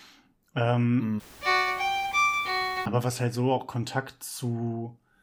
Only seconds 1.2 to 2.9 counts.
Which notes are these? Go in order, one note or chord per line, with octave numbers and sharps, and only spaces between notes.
F#4 D5
G5
D6
F#4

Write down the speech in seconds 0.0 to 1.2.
Ähm, mhm.